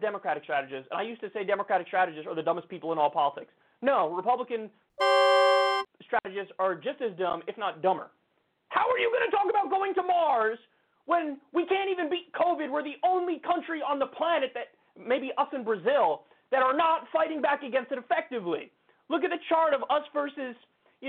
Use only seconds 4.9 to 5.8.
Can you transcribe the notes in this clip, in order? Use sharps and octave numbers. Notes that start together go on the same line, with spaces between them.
G4 C#5 C6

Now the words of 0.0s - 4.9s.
Democratic strategists. And I used to say Democratic strategists are the dumbest people in all politics. No, Republican